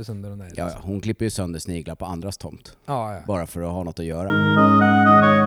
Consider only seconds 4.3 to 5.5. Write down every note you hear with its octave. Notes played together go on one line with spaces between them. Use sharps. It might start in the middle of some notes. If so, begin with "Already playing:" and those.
Already playing: G#2 D#3 G#3 D#4 A#4
G#2 G#3 C#4 D#5
F#5
G#2 D#3 G#3 D#4 D#5
C#5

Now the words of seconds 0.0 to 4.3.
sönder de där. Ja, ja, hon klipper ju sönder sniglar på andras tomt. ja, ja. Bara för att ha något att göra.